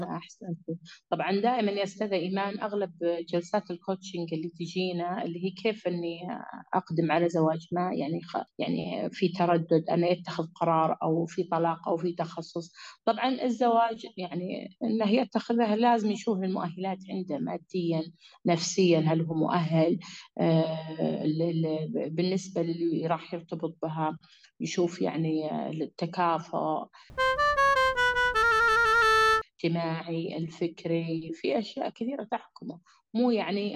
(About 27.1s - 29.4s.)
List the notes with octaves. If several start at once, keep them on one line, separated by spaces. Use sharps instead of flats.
C5
D5
C#5
C5
B4
B4
A4
A#4
A4
A#4
A4
A#4
A4
A#4
A4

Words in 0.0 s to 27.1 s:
أحسن طبعا دائما يا أستاذة إيمان أغلب جلسات الكوتشنج اللي تجينا اللي هي كيف إني أقدم على زواج ما يعني خ... يعني في تردد أنا يتخذ قرار أو في طلاق أو في تخصص. طبعا الزواج يعني إنه يتخذه لازم يشوف المؤهلات عنده ماديا نفسيا هل هو مؤهل؟ آه بالنسبة للي راح يرتبط بها يشوف يعني التكافؤ.